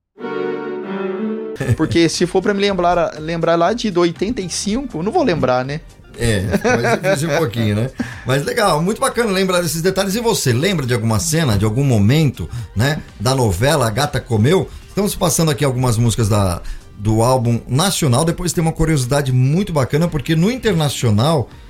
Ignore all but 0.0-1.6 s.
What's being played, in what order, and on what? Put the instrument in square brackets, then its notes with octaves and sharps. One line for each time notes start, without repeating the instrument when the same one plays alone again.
[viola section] D3 G3 A3 B3 F#4 A#4
E3 F#3 G3
D#3 A3